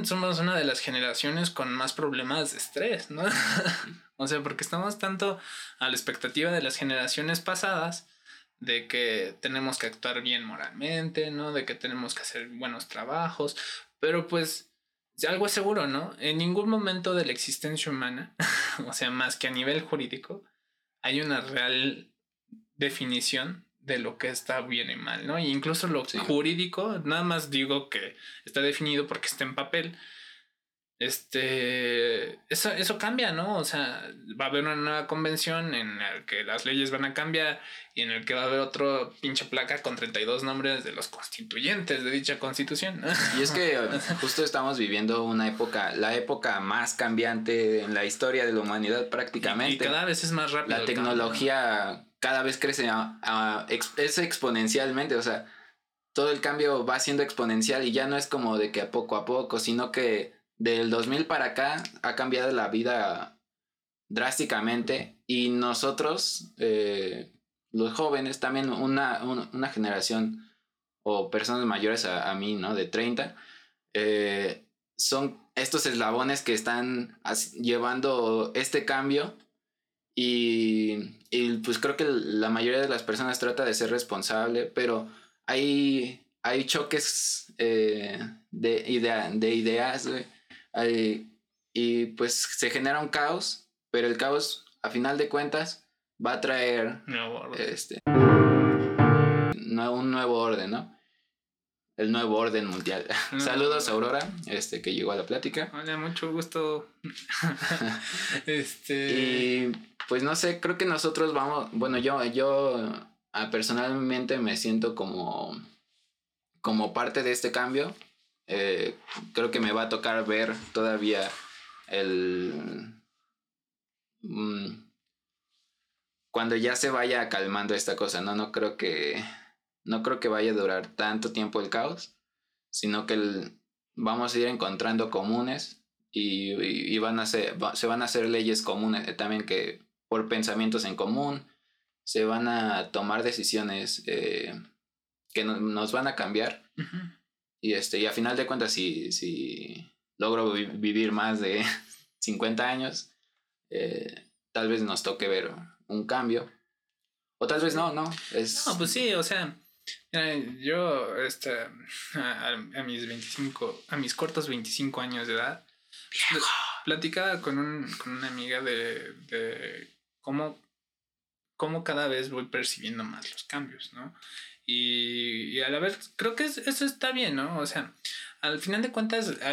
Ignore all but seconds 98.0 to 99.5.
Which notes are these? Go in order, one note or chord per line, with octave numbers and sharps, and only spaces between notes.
D3
C3
A#2
G#2 C3
A#2 D3